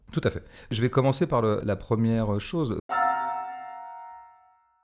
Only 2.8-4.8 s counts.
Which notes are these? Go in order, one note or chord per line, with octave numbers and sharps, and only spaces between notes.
F5 F#5 A#5 E6 F6 A6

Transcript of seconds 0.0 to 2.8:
Tout à fait. Je vais commencer par la première chose.